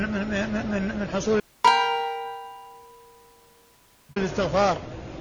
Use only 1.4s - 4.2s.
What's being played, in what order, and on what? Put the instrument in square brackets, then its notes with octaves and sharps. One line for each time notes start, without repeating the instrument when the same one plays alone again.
[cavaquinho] A#4 G5 [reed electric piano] B5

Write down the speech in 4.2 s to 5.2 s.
الاستغفار